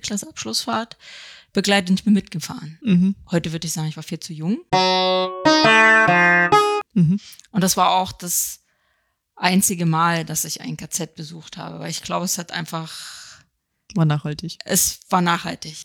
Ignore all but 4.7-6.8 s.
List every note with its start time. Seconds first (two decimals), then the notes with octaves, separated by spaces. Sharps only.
4.73 F#3
5.45 D#4
5.64 A3
6.08 F3
6.52 G#4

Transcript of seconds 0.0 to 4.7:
Klasse Abschlussfahrt begleitet und ich bin mitgefahren. Mhm. Heute würde ich sagen, ich war viel zu jung.